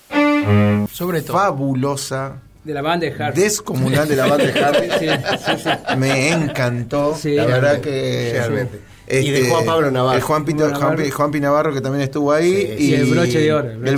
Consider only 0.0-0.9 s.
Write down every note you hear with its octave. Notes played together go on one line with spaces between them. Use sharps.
D4
G#2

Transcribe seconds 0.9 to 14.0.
sobre todo. fabulosa, De la banda de Hart. descomunal de la banda de Harry. Sí, sí, sí. Me encantó, Sí, la verdad que realmente. Este, Y de Juan Pablo Navarro. el Juan, Pito- Juan, Navarro. Juan que también estuvo ahí Sí, y el broche de oro, el